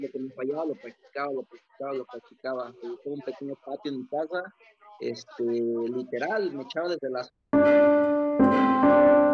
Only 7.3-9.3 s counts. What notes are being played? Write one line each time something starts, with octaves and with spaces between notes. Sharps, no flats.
D4
C4
D4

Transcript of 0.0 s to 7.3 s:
lo que me fallaba lo practicaba, lo practicaba, lo practicaba. Yo un pequeño patio en mi casa, este, literal, me echaba desde las